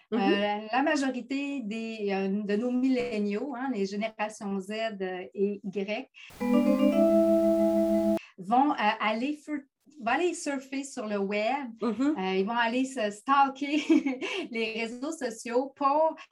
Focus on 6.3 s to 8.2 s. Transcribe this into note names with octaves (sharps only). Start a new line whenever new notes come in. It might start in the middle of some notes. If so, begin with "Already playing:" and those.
G#3 B3 B4
G#3 D4 D5
C4 C5
G#3 D4 D5
G#3 E4 E5
G#3
G#3
G#3
G#3
G#3
G#3